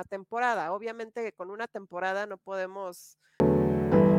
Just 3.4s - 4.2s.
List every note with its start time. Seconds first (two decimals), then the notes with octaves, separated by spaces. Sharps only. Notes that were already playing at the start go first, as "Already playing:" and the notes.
Already playing: E2 D3 F#3 A3 B4
3.92 G1 G2 E3 B4